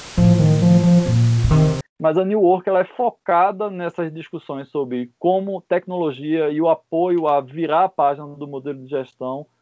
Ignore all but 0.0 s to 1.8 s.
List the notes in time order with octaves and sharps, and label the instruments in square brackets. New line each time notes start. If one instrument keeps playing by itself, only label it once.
[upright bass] A2 [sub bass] F3
[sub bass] D#3
F3
F3
[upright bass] A#2
B2
[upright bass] C3 [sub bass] D#3